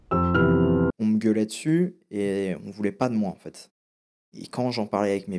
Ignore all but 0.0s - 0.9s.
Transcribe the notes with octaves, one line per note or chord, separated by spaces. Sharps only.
F2 E6
C3 E3 B3 F6